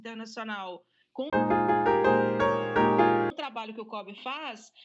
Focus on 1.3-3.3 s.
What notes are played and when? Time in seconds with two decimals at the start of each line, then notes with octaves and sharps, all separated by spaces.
1.32 A#2 G#3 D#4 G#4 C5
1.50 F4 G#4
1.68 F4 G#4
1.86 G4 A#4
2.04 A#2 G#3 D#4 G#4 C5
2.39 A#4 C#5
2.75 A#2 G#3 D#4 G4 A#4
2.98 F4 G#4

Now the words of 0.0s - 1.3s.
internacional, com